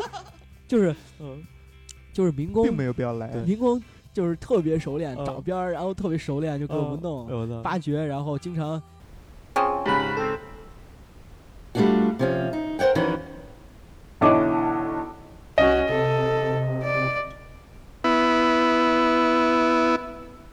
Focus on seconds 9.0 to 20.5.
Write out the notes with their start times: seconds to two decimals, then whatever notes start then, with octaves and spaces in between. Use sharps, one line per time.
9.56 F3 C4 C#4 G#4
9.86 G#2 C#3 G4 G#4 B5 F#6
10.17 C4 A4
11.75 G3 A3 A#3 D4 F4 F#4
12.19 C3 F3 C#4
12.53 D#4
12.79 A#4 C5 C#5 F#5 G5
12.95 F2 D#3 E3 C#4 F#4
14.21 B1 D3 E3 C#5 D#5 D6
15.58 C2 C#4 F#4 D#5
15.89 C3 A4
16.84 D5
18.04 B3 E4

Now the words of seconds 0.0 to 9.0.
就是嗯，就是民工并没有必要来。民工就是特别熟练，嗯找边儿，然后特别熟练就给我们弄我操，发掘，然后经常